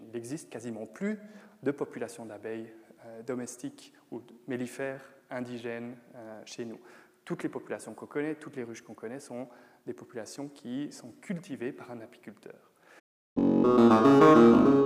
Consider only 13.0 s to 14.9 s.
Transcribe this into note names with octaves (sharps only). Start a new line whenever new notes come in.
F#1
B2
A#2
A2
C#3
D#3
A#2
G#1
C#3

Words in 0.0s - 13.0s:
Il n'existe quasiment plus de population d'abeilles domestiques ou mellifères indigènes chez nous. Toutes les populations qu'on connaît, toutes les ruches qu'on connaît sont des populations qui sont cultivées par un apiculteur.